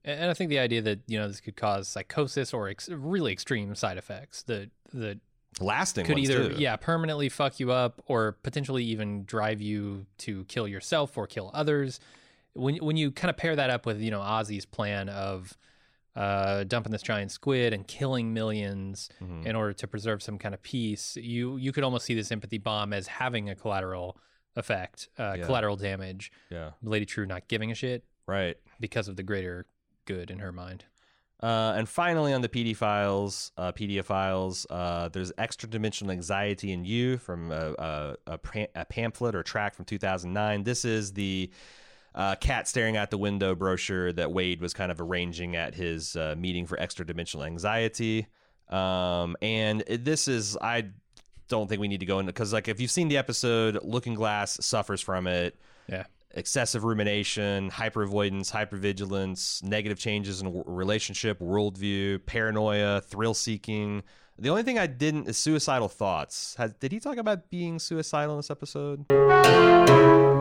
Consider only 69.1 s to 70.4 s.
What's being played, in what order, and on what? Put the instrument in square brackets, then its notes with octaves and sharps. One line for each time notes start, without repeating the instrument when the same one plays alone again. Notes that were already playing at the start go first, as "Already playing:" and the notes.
Already playing: [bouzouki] C#3
[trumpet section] F#4
[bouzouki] F3 A3
[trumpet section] F4
[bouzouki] C#3 [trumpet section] E4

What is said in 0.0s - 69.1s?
And I think the idea that you know this could cause psychosis or ex- really extreme side effects that that Lasting could either too. yeah permanently fuck you up or potentially even drive you to kill yourself or kill others when when you kind of pair that up with you know Ozzy's plan of uh, dumping this giant squid and killing 1000000s Mhm. in order to preserve some kind of peace you you could almost see this empathy bomb as having a collateral effect uh, Yeah. collateral damage Yeah. Lady Trieu not giving a shit Right. because of the greater good in her mind Uh, and finally, on the PD files, uh, PDF files, uh, there's extra dimensional anxiety in you from a, a, a, a pamphlet or track from 2009. This is the uh, cat staring out the window brochure that Wade was kind of arranging at his uh, meeting for extra dimensional anxiety. Um, and this is, I don't think we need to go into because, like, if you've seen the episode, Looking Glass suffers from it yeah excessive rumination, hyperavoidance, hypervigilance, negative changes in w- relationship, worldview, paranoia, thrill seeking. The only thing I didn't is suicidal thoughts. Has, did he talk about being suicidal in this episode?